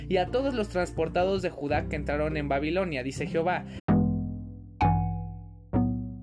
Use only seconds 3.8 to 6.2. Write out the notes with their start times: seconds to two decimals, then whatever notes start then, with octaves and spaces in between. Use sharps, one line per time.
3.88 A1 G2 E3 G#3 B3
4.81 A1 G2 E3 F#5 G#5
5.73 B1 A2 F#3 B3